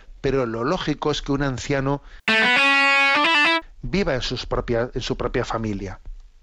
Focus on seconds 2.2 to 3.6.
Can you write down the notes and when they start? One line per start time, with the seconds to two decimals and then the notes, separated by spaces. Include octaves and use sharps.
2.29 A3
2.42 B3
2.56 C#4
3.15 D4
3.24 E4
3.34 D4
3.45 E4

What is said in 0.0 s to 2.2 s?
Pero lo lógico es que un anciano